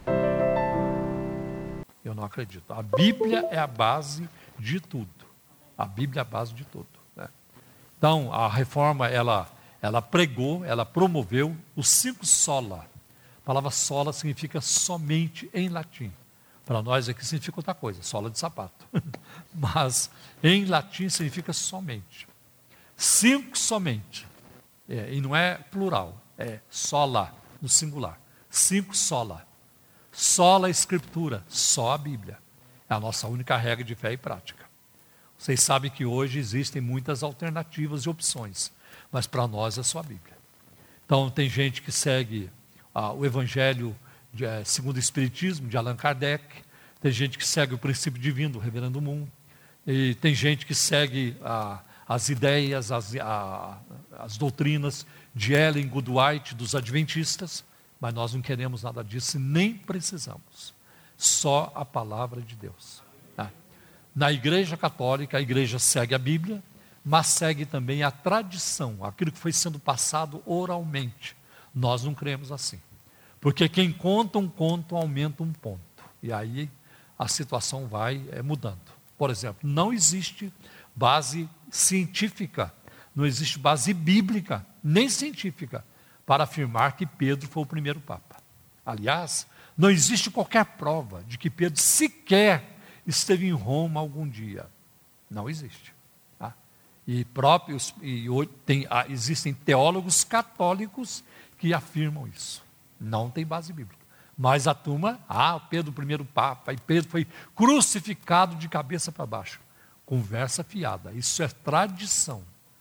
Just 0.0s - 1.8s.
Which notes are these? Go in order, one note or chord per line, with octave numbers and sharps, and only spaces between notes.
C3 E3 G3 C5 E5
D5
C5 E5
E5 A5
C3 E3 G3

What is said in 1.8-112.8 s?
Eu não acredito. A Bíblia é a base de tudo. A Bíblia é a base de tudo. Então, a reforma, ela, ela pregou, ela promoveu os cinco sola, a palavra sola significa somente em latim. Para nós aqui significa outra coisa, sola de sapato. Mas em latim significa somente. Cinco somente. É, e não é plural, é sola, no singular. Cinco sola. Sola a escritura, só a Bíblia. É a nossa única regra de fé e prática. Vocês sabem que hoje existem muitas alternativas e opções, mas para nós é só a Bíblia. Então tem gente que segue ah, o Evangelho de, é, segundo o Espiritismo, de Allan Kardec, tem gente que segue o princípio divino do Reverendo Moon, e tem gente que segue ah, as ideias, as, a, as doutrinas de Ellen Goodwhite, dos Adventistas, mas nós não queremos nada disso, nem precisamos. Só a palavra de Deus. Na Igreja Católica, a igreja segue a Bíblia, mas segue também a tradição, aquilo que foi sendo passado oralmente. Nós não cremos assim. Porque quem conta um conto aumenta um ponto. E aí a situação vai é, mudando. Por exemplo, não existe base científica, não existe base bíblica, nem científica, para afirmar que Pedro foi o primeiro Papa. Aliás, não existe qualquer prova de que Pedro sequer esteve em Roma algum dia. Não existe. Tá? E próprios e tem, ah, existem teólogos católicos que afirmam isso. Não tem base bíblica. Mas a turma, ah, Pedro, o primeiro Papa, e Pedro foi crucificado de cabeça para baixo. Conversa fiada. Isso é tradição.